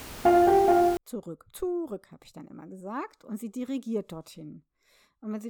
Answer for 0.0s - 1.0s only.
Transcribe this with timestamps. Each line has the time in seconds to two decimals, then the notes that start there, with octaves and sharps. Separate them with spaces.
0.25 F4 F5
0.47 G4 G5
0.68 F4 F5